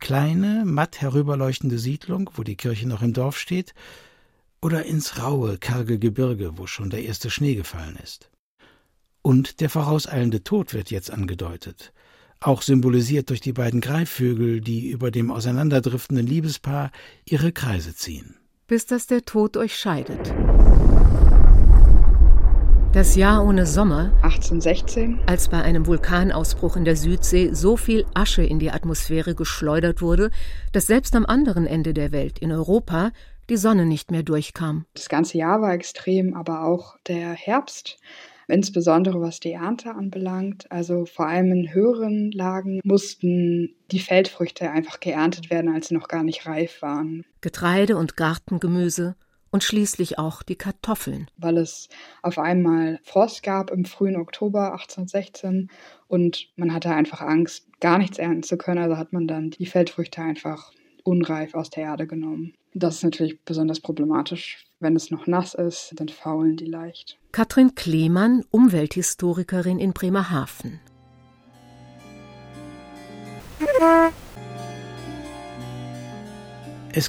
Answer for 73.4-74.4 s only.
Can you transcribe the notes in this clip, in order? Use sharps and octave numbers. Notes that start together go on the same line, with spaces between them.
D#4
D5
C5
E4